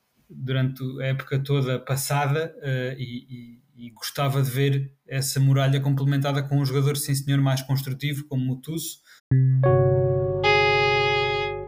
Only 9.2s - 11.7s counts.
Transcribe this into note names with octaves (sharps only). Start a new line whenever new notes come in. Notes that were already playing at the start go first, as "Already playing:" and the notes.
C3
G1 F#4 C#5
G#4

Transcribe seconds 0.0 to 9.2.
durante a época toda passada uh, e, e, e, gostava de ver essa muralha complementada com um jogador, sim senhor, mais construtivo, como o Tusso